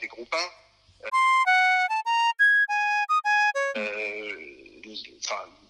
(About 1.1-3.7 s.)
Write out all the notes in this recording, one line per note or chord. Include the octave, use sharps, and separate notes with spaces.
C6
F#5
A5
A#5
G#6
G#5
D#6
G#5
C#5